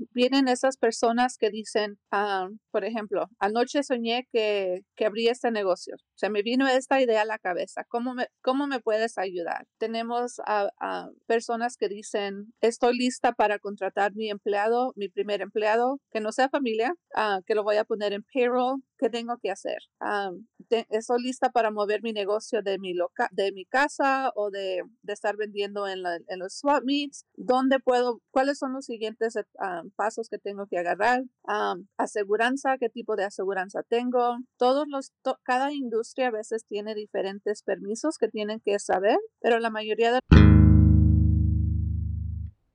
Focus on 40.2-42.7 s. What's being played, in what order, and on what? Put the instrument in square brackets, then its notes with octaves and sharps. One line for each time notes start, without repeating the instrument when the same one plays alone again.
[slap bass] D#2 G#2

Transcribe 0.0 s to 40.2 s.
vienen esas personas que dicen, ah, por ejemplo, anoche soñé que, que abrí este negocio. Se me vino esta idea a la cabeza. ¿Cómo me, cómo me puedes ayudar? Tenemos a, personas que dicen, estoy lista para contratar mi empleado, mi primer empleado, que no sea familia, ah, que lo voy a poner en payroll, ¿qué tengo que hacer? estoy lista para mover mi negocio de mi, loca de mi casa o de, de estar vendiendo en, en, los swap meets. ¿Dónde puedo? ¿Cuáles son los siguientes pasos que tengo que agarrar? aseguranza, ¿qué tipo de aseguranza tengo? Todos los, cada industria a veces tiene diferentes permisos que tienen que saber, pero la mayoría de